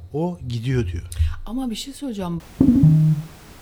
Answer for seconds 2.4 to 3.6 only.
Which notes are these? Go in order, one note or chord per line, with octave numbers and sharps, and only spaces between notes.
C4
B3
C#4
D#3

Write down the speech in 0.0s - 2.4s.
O gidiyor diyor. Ama bir şey söyleyeceğim.